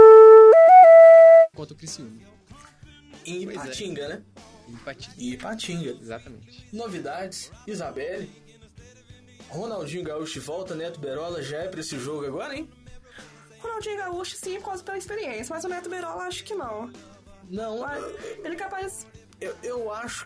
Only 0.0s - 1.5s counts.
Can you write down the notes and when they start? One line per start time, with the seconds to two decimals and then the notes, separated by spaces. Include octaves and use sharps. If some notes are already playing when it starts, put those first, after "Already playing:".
Already playing: A4
0.53 E5
0.69 F#5
0.84 E5